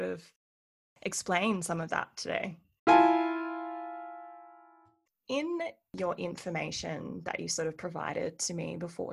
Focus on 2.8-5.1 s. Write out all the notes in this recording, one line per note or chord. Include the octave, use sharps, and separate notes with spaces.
E4 F4 G#5 A5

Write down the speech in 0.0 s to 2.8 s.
of explain some of that today